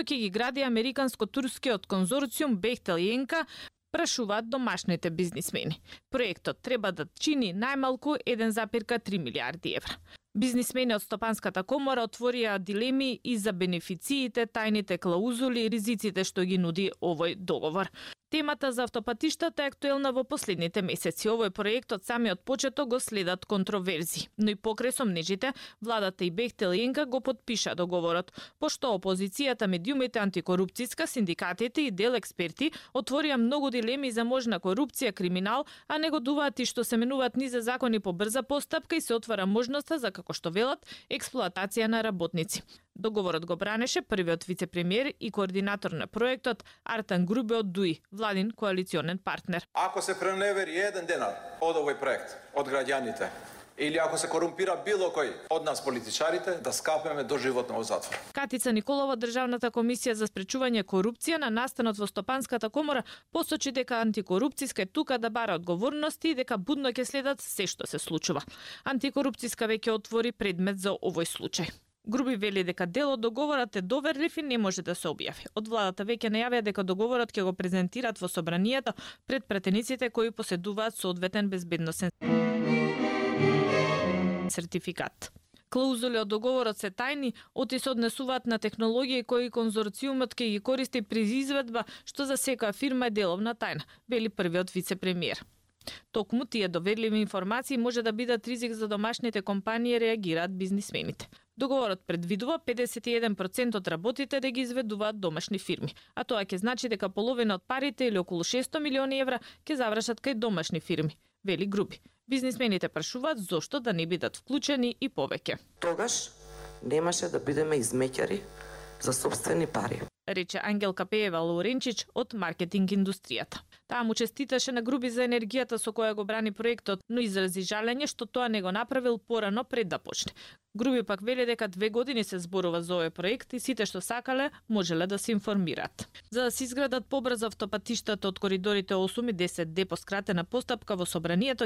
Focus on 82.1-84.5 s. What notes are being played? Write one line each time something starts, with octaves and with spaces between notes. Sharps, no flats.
E3 A3 B3
D#3 A#3 G4 A#4
B3 C4 D#4 G4
A2 D3 D#3 G4 G#4
D#3 A4 C5 C#5 D#5
F2 F#3